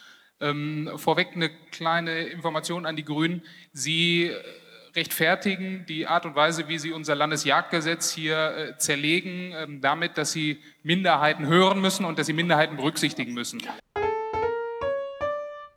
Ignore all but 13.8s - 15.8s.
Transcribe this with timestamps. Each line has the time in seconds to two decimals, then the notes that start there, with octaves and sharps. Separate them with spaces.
13.96 G#4
14.02 A4
14.33 A4
14.42 A#4
14.81 C#5
15.21 D5